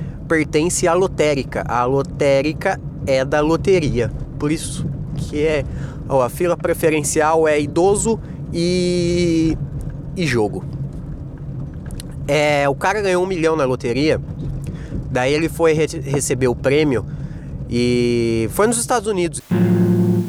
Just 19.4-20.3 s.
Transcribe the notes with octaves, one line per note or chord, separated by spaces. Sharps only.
A2 F3 F#3